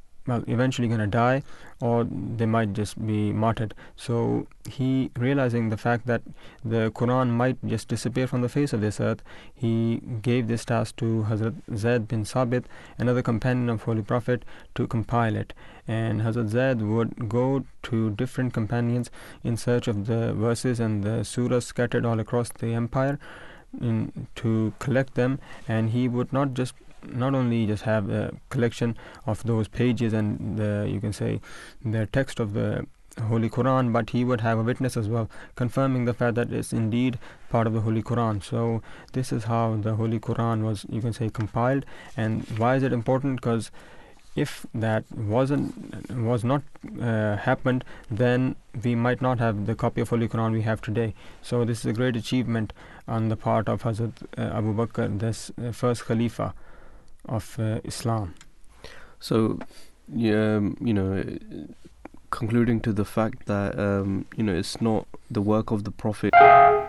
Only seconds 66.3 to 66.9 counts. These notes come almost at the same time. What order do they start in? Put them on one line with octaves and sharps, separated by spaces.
F5 G5 G#4 E5